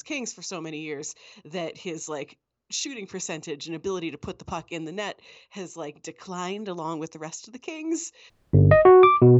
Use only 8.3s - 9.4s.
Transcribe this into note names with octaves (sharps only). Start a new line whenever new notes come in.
G1
D#5
F#4
D6
B2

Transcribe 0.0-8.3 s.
Kings for so many years that his like shooting percentage and ability to put the puck in the net has like declined along with the rest of the Kings.